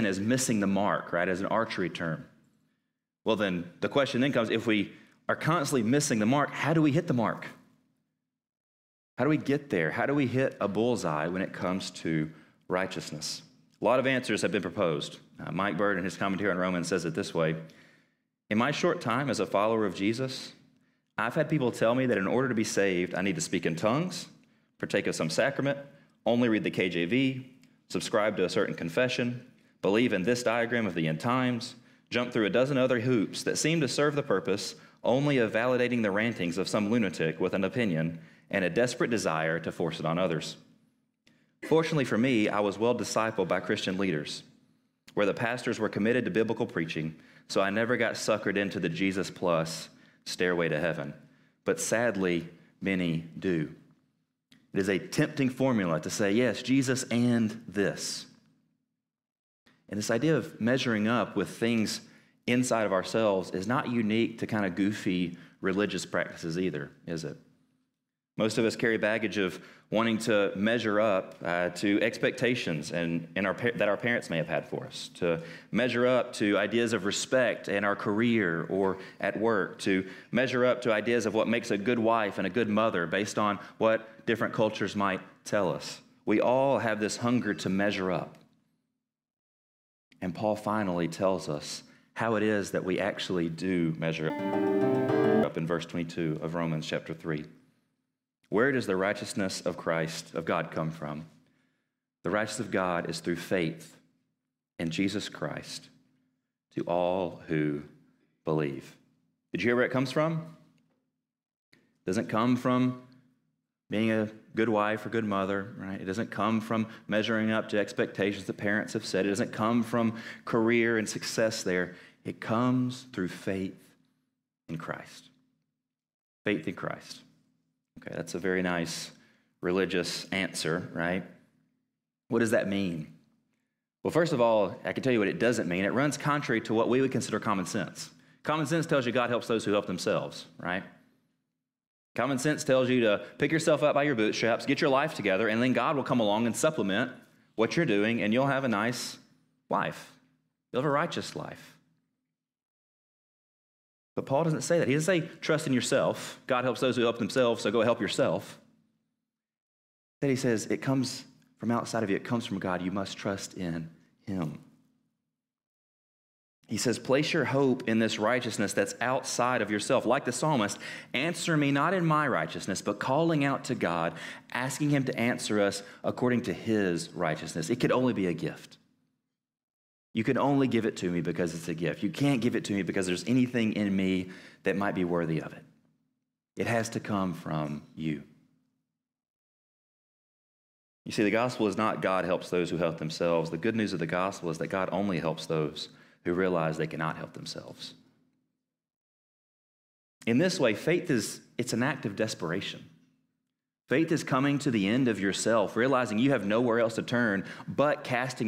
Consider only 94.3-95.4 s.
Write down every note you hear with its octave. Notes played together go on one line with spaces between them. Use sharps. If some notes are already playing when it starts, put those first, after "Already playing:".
Already playing: D4
G3
G3 D#4 G4
D4
C3
D4
D3 D#4 G4
A3